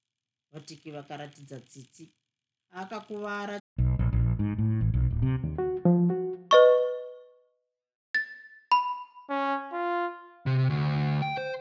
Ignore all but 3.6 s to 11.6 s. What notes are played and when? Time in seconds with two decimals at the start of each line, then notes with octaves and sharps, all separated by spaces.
3.78 B1
3.99 A#1
4.13 A#1
4.39 G#2
4.58 A2
4.81 A1
4.94 B1
5.11 D1
5.22 C3
5.44 D#2
5.58 F#4
5.85 F3
6.10 F#4
6.51 B4 D#5 C#6
8.15 A6
8.72 B5
9.30 C#4
9.73 F4
10.46 C3
10.70 D2
11.22 G5
11.37 C5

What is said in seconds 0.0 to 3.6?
vatiki vakaratidza tsitsi. Akakuvara